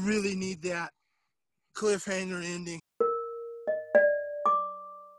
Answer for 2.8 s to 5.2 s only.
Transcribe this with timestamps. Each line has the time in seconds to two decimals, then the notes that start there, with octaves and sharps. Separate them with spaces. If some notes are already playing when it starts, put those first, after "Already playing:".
3.00 A#4
3.68 D#5
3.95 D5
4.46 D6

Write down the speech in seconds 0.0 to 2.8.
really need that cliffhanger ending,